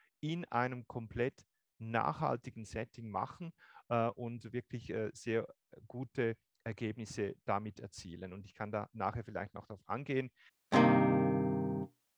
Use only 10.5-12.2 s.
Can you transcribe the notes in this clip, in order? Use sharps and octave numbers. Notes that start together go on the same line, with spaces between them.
G2 C3 D#3 A#3